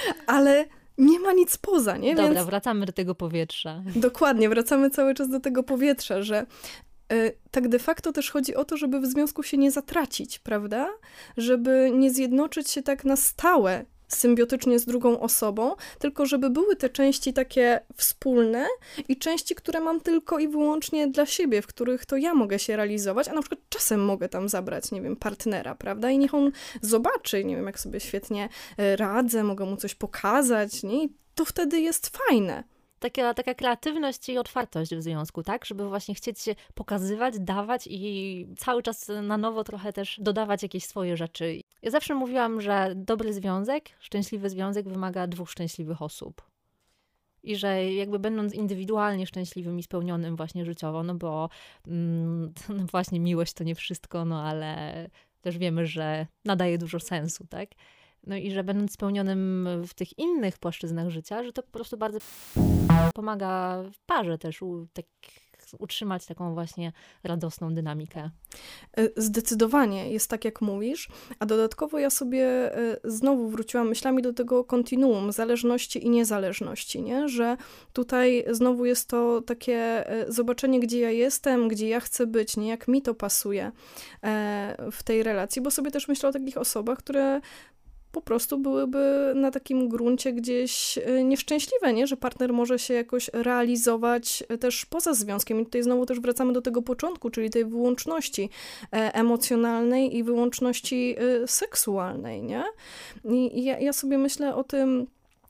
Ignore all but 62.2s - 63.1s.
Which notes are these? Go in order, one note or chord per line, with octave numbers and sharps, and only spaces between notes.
E1 F2 G#2
F1 E3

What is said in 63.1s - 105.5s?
pomaga w parze też u, tak, utrzymać taką właśnie radosną dynamikę. E, zdecydowanie jest tak, jak mówisz, a dodatkowo ja sobie e, znowu wróciłam myślami do tego kontinuum zależności i niezależności, nie? że tutaj znowu jest to takie e, zobaczenie, gdzie ja jestem, gdzie ja chcę być, nie jak mi to pasuje w tej relacji, bo sobie też myślę o takich osobach, które po prostu byłyby na takim gruncie gdzieś e, nieszczęśliwe, nie? że partner może się jakoś realizować e, też poza związkiem. I tutaj znowu też wracamy do tego początku, czyli tej wyłączności e, emocjonalnej i wyłączności seksualnej. Nie? I ja, ja sobie myślę o tym,